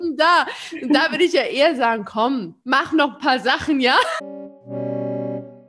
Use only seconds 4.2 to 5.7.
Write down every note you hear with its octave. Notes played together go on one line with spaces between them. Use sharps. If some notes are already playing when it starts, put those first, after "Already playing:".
Already playing: G3 C#4
B2 G3 C#4